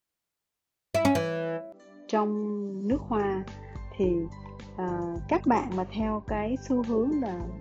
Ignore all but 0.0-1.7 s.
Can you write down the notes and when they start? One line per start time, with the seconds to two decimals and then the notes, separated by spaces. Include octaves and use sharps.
0.95 E4
1.05 C#4
1.15 E3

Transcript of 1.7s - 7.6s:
trong nước hoa thì uh, các bạn mà theo cái xu hướng là